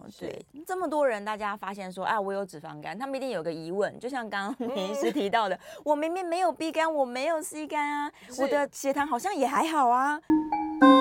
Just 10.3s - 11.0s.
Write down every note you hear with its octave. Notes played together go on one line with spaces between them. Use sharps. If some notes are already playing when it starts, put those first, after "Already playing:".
Already playing: D#4
G#5
C#4 C5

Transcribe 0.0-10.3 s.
嗯、对，这么多人，大家发现说啊，我有脂肪肝，他们一定有个疑问，就像刚刚林 医师提到的，嗯、我明明没有 B 肝，我没有 C 肝啊，我的血糖好像也还好啊。